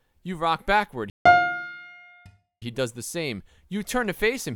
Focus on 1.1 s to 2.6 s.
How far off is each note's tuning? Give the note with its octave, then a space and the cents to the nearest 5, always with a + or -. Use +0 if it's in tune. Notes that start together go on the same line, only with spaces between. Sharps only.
F5 +25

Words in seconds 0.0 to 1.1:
You rock backward.